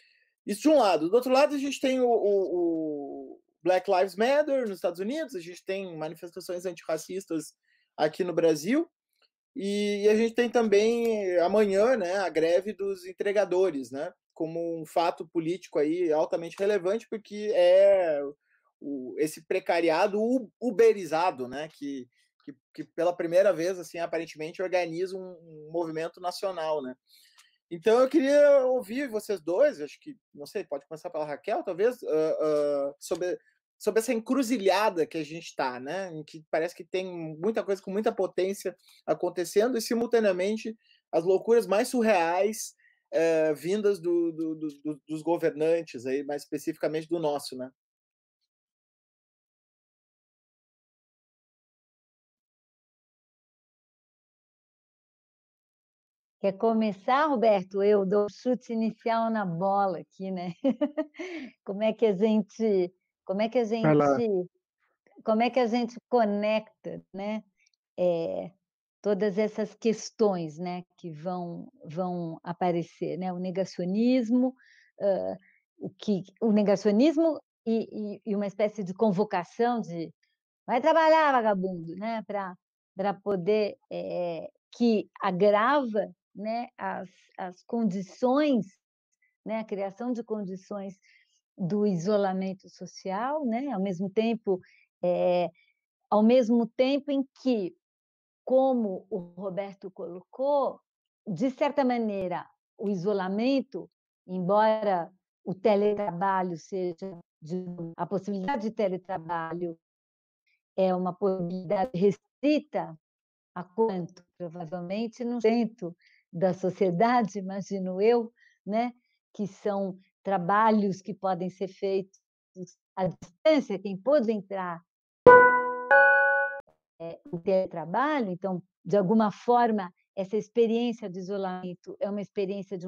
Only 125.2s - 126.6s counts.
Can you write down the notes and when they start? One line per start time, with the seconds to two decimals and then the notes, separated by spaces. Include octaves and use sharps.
125.27 B4
125.91 C#5 G#5 F#6